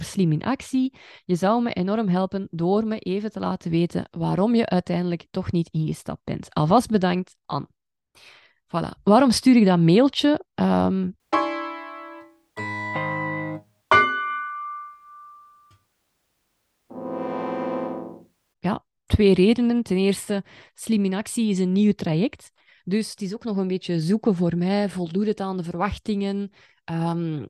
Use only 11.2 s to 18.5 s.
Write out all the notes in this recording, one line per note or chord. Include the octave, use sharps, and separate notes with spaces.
D4 E4 G#5 C6 C#6
G#2 B5
D#3 C5
D6 F#6 C7
E2 A2 F3 F#3 B3 C4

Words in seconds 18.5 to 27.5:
ja, twee redenen. Ten eerste, Slim in actie is een nieuw traject. Dus het is ook nog een beetje zoeken voor mij. Voldoet het aan de verwachtingen? Um,